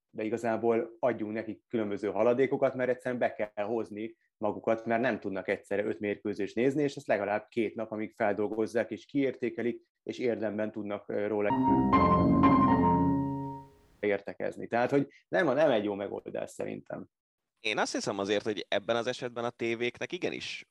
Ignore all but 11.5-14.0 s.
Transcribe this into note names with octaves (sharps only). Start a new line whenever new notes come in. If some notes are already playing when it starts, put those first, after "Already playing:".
Already playing: C3 A#5
C2
F2 C6
F#1
C3 C6
F2 A#5
C#3